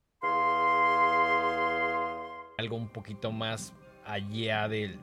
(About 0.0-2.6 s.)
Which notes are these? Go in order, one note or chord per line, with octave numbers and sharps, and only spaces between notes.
E2 G#4 F5 C6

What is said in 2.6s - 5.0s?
algo un poquito más allá del